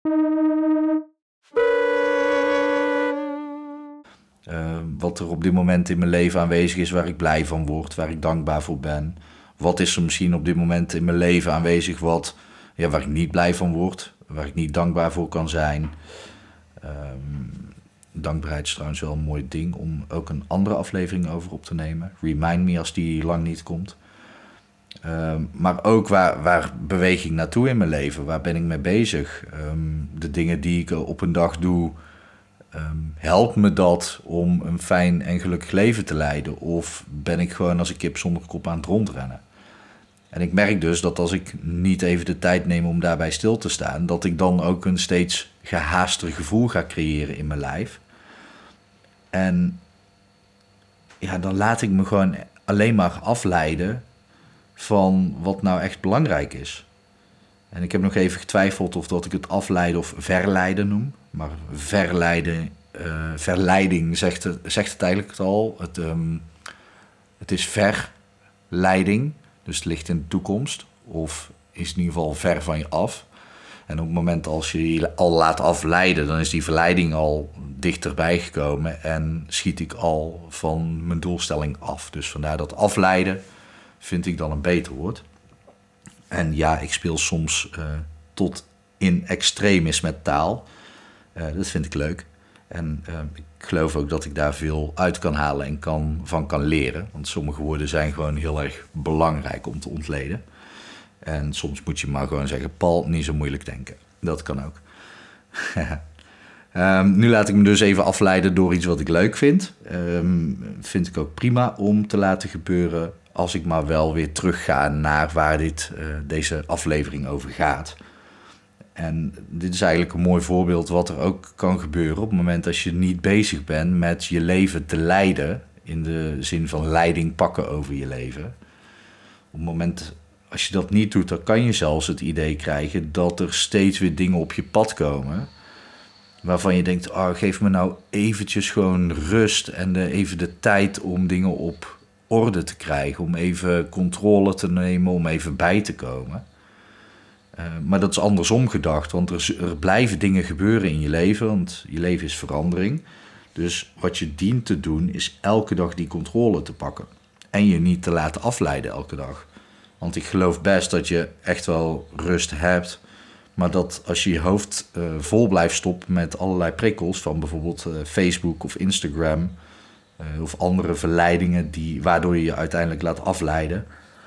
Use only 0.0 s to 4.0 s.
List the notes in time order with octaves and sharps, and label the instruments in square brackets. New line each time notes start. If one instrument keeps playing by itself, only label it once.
[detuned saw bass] D#4
[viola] D4 [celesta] A#4 [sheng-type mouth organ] B4 [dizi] C#5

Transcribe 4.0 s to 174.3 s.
uh, wat er op dit moment in mijn leven aanwezig is, waar ik blij van word, waar ik dankbaar voor ben. Wat is er misschien op dit moment in mijn leven aanwezig wat, ja, waar ik niet blij van word, waar ik niet dankbaar voor kan zijn. Um, dankbaarheid is trouwens wel een mooi ding om ook een andere aflevering over op te nemen. Remind me als die lang niet komt. Um, maar ook waar, waar beweeg ik naartoe in mijn leven? Waar ben ik mee bezig? Um, de dingen die ik op een dag doe, um, helpt me dat om een fijn en gelukkig leven te leiden? Of ben ik gewoon als een kip zonder kop aan het rondrennen? En ik merk dus dat als ik niet even de tijd neem om daarbij stil te staan, dat ik dan ook een steeds gehaaster gevoel ga creëren in mijn lijf. En ja, dan laat ik me gewoon alleen maar afleiden van wat nou echt belangrijk is. En ik heb nog even getwijfeld of dat ik het afleiden of verleiden noem. Maar verleiden, uh, verleiding zegt het, het eigenlijk al. Het, um, het is verleiding, dus het ligt in de toekomst. Of is in ieder geval ver van je af. En op het moment als je je al laat afleiden, dan is die verleiding al dichterbij gekomen en schiet ik al van mijn doelstelling af. Dus vandaar dat afleiden vind ik dan een beter woord. En ja, ik speel soms uh, tot in extremis met taal. Uh, dat vind ik leuk. En uh, ik geloof ook dat ik daar veel uit kan halen en kan, van kan leren. Want sommige woorden zijn gewoon heel erg belangrijk om te ontleden. En soms moet je maar gewoon zeggen: Paul, niet zo moeilijk denken. Dat kan ook. um, nu laat ik me dus even afleiden door iets wat ik leuk vind. Um, vind ik ook prima om te laten gebeuren als ik maar wel weer terugga naar waar dit, uh, deze aflevering over gaat. En dit is eigenlijk een mooi voorbeeld wat er ook kan gebeuren op het moment dat je niet bezig bent met je leven te leiden. In de zin van leiding pakken over je leven. Op het moment als je dat niet doet, dan kan je zelfs het idee krijgen dat er steeds weer dingen op je pad komen. Waarvan je denkt, oh, geef me nou eventjes gewoon rust en even de tijd om dingen op orde te krijgen. Om even controle te nemen, om even bij te komen. Uh, maar dat is andersom gedacht, want er, blijven dingen gebeuren in je leven, want je leven is verandering. Dus wat je dient te doen, is elke dag die controle te pakken. En je niet te laten afleiden elke dag. Want ik geloof best dat je echt wel rust hebt. Maar dat als je je hoofd uh, vol blijft stoppen met allerlei prikkels van bijvoorbeeld uh, Facebook of Instagram uh, of andere verleidingen die, waardoor je je uiteindelijk laat afleiden,